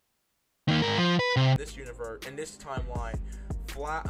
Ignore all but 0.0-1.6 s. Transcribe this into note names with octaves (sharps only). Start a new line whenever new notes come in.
D#3 A#3
G#2 A#4
F3
B4
C3